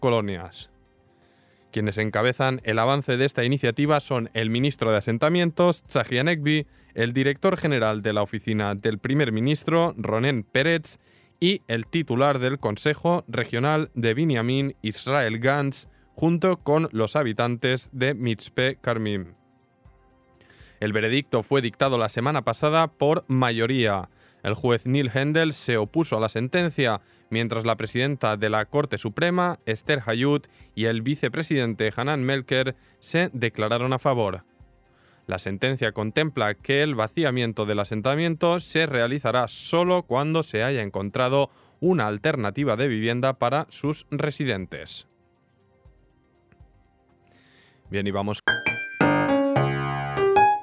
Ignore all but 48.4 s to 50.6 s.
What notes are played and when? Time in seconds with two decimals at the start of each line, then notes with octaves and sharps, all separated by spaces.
48.48 G6
48.66 D7
49.01 G1
49.28 C#4
49.56 C#2
50.17 G4
50.36 G#5